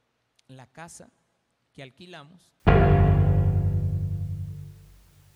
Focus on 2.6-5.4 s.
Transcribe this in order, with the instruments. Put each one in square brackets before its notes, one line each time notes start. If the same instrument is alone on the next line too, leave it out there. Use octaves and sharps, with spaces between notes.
[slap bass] G1 F2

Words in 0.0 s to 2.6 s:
la casa que alquilamos,